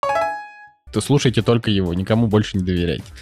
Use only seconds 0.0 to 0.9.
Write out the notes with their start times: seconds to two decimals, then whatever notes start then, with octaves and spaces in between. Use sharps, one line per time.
0.03 C#5
0.09 G#5
0.15 E5
0.21 G#5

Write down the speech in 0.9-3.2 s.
То слушайте только его, никому больше не доверяйте.